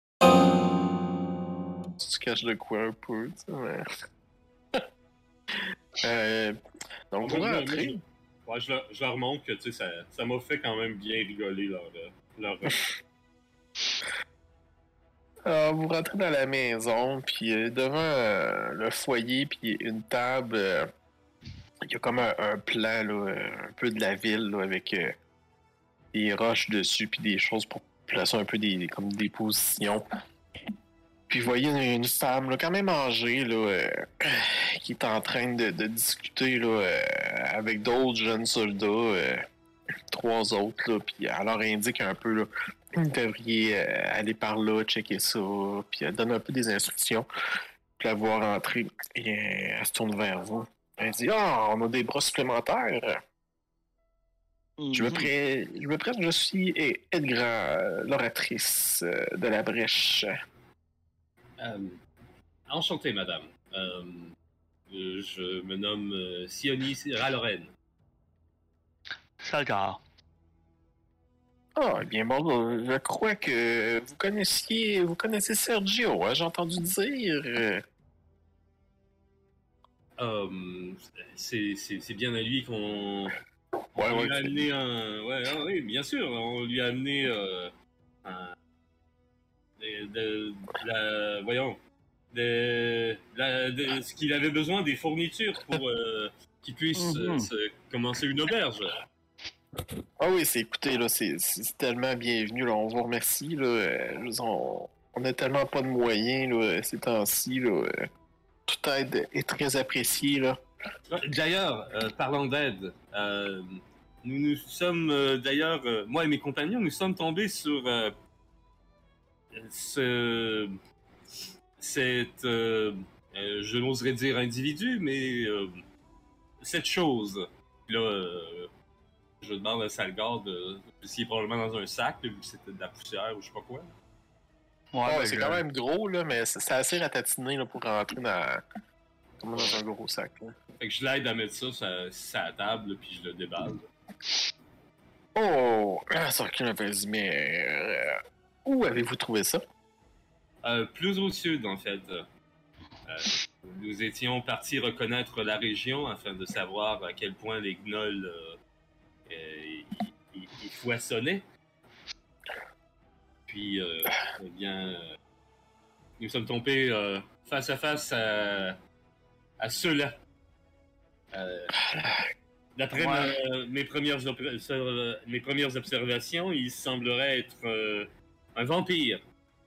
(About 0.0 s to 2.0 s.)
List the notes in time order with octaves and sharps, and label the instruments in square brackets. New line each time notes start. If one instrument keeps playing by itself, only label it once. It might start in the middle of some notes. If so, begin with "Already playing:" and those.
[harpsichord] A1 F#2 F3 B3 C4 D#6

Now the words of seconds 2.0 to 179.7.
si tu caches de quoi un peu. Tu sais, mais... euh, donc, moi, rentrez. je- Ouais, je leur, je leur montre que tu sais, ça, ça m'a fait quand même bien rigoler leur. euh, leur euh, Alors, vous rentrez dans la maison, puis euh, devant euh, le foyer, puis une table, euh, il y a comme un, un plan, là, un peu de la ville, là, avec euh, des roches dessus, puis des choses pour placer un peu des, comme des positions. Puis vous voyez une, une femme, là, quand même âgée, là, euh, qui est en train de, de discuter là, euh, avec d'autres jeunes soldats, euh, trois autres, là, puis elle leur indique un peu là, vous devriez euh, aller par là, checker ça, puis elle donne un peu des instructions. Puis la voir rentrer, et elle se tourne vers vous. Elle dit Ah, on a des bras supplémentaires. Je me, pré... je me prête, je suis Edgar, l'oratrice euh, de la brèche. euh, enchanté, madame. Euh, je me nomme euh, Sioni Raloren. Salgar. Ah, bien bon, je crois que vous connaissiez, vous connaissez Sergio, hein, j'ai entendu dire. euh, c'est bien à lui qu'on Ouais, on ouais, lui a amené un. Ouais, ah oui, bien sûr, on lui a amené euh, un. De, de- de la, voyons. De, la- de- ce qu'il avait besoin des fournitures pour euh, qu'il puisse euh, Mhm. se- commencer une auberge. Ah oui, c'est écoutez, là, c'est c'est tellement bienvenu, là, on vous remercie, là. euh, je on, on a tellement pas de moyens, là, ces temps-ci, là. toute aide est très appréciée, là. D'ailleurs, euh, parlant d'aide, euh, nous nous sommes euh, d'ailleurs, euh, moi et mes compagnons, nous sommes tombés sur euh, ce, cette, euh, euh, je n'oserais dire individu, mais euh, cette chose. Là, euh, je demande à Salgar de, s'il est probablement dans un sac, vu que c'était de la poussière ou je sais pas quoi. Ouais, Ouais, ben, c'est quand même gros, là, mais c'est c'est assez ratatiné, là, pour rentrer dans, comme dans un gros sac, là. Fait que je l'aide à mettre ça sur, la table, puis je le déballe. Oh, ah, ça recule un euh, où avez-vous trouvé ça? Euh, plus au sud, en fait. Euh, nous étions partis reconnaître la région afin de savoir à quel point les gnolls euh, euh, y- y- y foisonnaient. Puis, eh bien, nous sommes tombés face à face à, à ceux-là. Euh, D'après Ouais. mes, premières euh, mes premières observations, il semblerait être euh, un vampire.